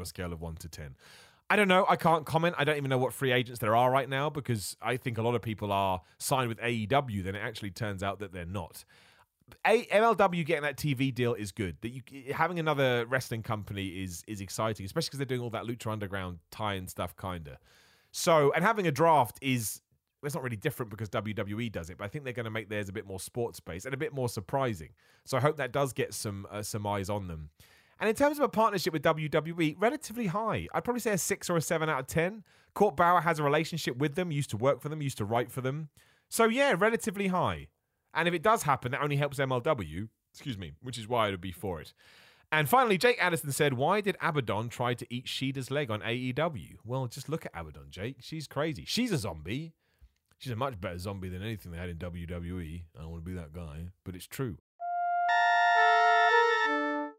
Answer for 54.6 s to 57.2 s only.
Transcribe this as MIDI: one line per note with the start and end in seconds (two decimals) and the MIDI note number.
54.82 56.26 77
55.29 56.66 81
55.29 56.66 82
55.77 57.13 69
56.31 56.53 70
56.66 57.07 62